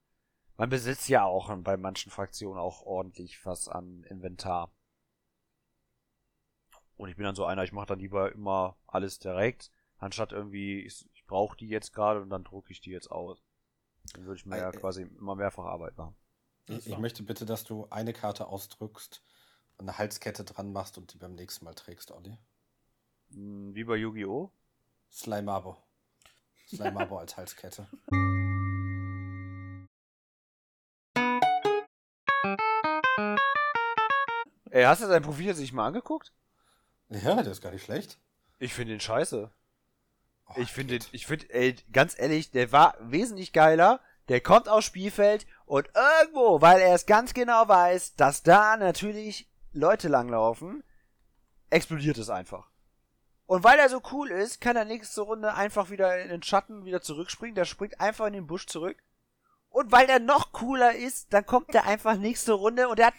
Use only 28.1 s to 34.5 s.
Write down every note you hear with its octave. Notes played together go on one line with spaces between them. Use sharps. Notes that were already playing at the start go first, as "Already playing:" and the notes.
G2 C#4 D6 A#6 C7
B3
F#5
G#4
C#5
G3
A4
D#4
C5
G#3
C#5
D5
A#4
A4
C#5
A#4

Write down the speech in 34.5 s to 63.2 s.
Ey, hast du sein Profil jetzt nicht mal angeguckt? Ja, der ist gar nicht schlecht. Ich finde ihn scheiße. Oh, Ich finde, ich finde, ey, ganz ehrlich, der war wesentlich geiler. Der kommt aufs Spielfeld und irgendwo, weil er es ganz genau weiß, dass da natürlich Leute langlaufen, explodiert es einfach. Und weil er so cool ist, kann er nächste Runde einfach wieder in den Schatten wieder zurückspringen. Der springt einfach in den Busch zurück. Und weil er noch cooler ist, dann kommt er einfach nächste Runde und er hat